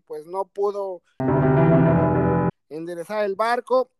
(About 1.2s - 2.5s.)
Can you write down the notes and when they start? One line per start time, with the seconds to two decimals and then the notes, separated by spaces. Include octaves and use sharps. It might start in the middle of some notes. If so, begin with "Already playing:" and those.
Already playing: C3
1.28 D2
1.42 C3
1.57 E3
1.71 C3
1.86 F1
2.01 F1
2.15 F1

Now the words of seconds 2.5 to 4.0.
enderezar el barco.